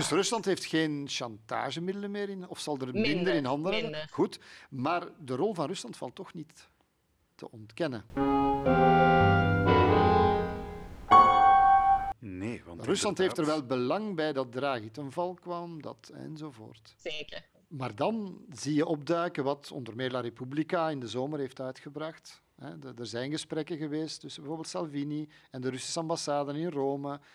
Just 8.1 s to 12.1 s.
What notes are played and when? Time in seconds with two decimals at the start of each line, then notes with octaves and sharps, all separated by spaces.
8.17 C#3 G#4
8.66 E2 C4 G4 F5
9.21 G2
9.67 F2 D4 F#4 A4 A#4 B5
9.88 G#3 G5
11.11 F#5 G5 C#6